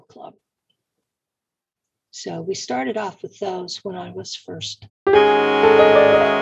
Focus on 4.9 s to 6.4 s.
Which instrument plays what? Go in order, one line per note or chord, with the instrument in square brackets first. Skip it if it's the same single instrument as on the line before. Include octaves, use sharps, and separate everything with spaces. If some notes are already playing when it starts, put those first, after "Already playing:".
[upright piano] G4
[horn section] G#2 D#3 G#3 C#4 F#4 [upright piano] G#4
[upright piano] A4
D#5
D5
D#5
E5